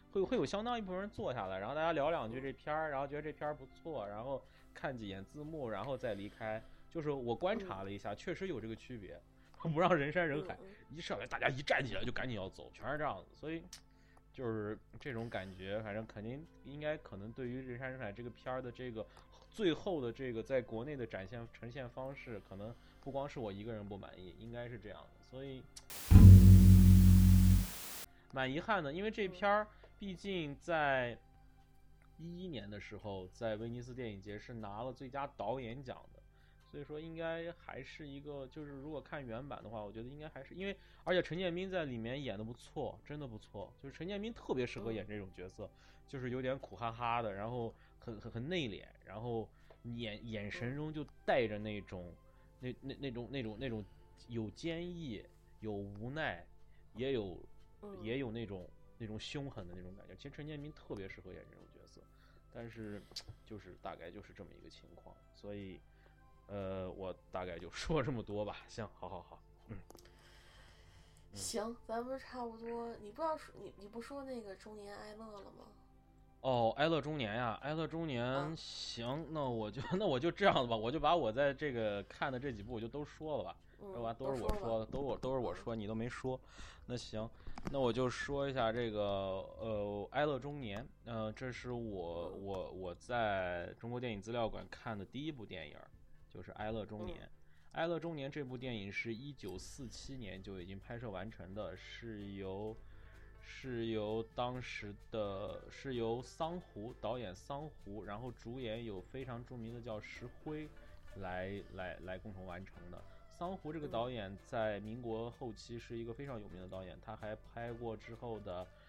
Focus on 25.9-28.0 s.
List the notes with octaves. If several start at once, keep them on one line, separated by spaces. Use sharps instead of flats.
G1 F#2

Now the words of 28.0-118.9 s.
蛮遗憾的，因为这片儿毕竟在一一年的时候，在威尼斯电影节是拿了最佳导演奖的。所以说，应该还是一个，就是如果看原版的话，我觉得应该还是因为，而且陈建斌在里面演的不错，真的不错。就是陈建斌特别适合演这种角色，就是有点苦哈哈的，然后很很很内敛，然后眼眼神中就带着那种那那那种那种那种有坚毅、有无奈，也有嗯也有那种那种凶狠的那种感觉。其实陈建斌特别适合演这种角色，但是就是大概就是这么一个情况，所以。呃，我大概就说这么多吧。行，好好好，嗯，行，咱们差不多。你不知道说你你不说那个中年哀乐了吗？哦，哀乐中年呀，哀乐中年，啊行，那我就那我就这样子吧，我就把我在这个看的这几部我就都说了吧，嗯，是吧？都是我说的，都我都是我说，你都没说。那行，那我就说一下这个呃，哀乐中年，呃，这是我我我在中国电影资料馆看的第一部电影，就是《哀乐中年》。《哀乐中年》这部电影是一九四七年就已经拍摄完成的，是由是由当时的是由桑胡导演桑胡，然后主演有非常著名的叫石辉来来来共同完成的。桑胡这个导演在民国后期是一个非常有名的导演，他还拍过之后的